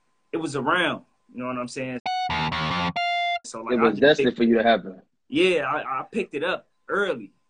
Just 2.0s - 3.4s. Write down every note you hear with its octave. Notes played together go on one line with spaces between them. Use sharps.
F#5
D#2
D#2
F2
F5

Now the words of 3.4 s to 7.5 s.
So like, it was destined for you to happen. Yeah, I, I picked it up early.